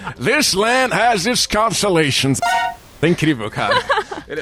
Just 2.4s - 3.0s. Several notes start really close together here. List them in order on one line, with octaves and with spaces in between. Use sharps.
F5 A#5 F#5